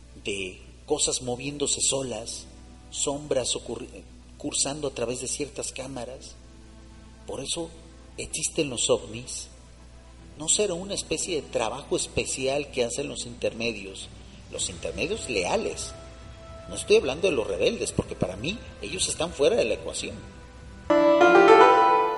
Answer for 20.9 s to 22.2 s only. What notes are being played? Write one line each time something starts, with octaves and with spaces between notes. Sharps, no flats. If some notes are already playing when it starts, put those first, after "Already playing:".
Already playing: D4 E4
F4
G4
A4
B4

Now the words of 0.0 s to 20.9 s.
de cosas moviéndose solas, sombras cursando a través de ciertas cámaras, por eso existen los ovnis. ¿No será una especie de trabajo especial que hacen los intermedios? Los intermedios leales. No estoy hablando de los rebeldes, porque para mí ellos están fuera de la ecuación.